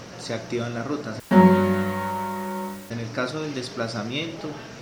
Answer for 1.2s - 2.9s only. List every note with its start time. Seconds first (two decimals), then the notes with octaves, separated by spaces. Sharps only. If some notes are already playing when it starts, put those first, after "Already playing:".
1.31 G2 F#3